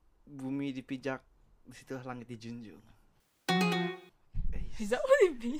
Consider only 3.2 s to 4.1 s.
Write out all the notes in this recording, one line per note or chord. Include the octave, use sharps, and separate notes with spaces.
F3 F#4
F#3
F3 G#4
F#4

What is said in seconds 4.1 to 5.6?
Eh, what it means?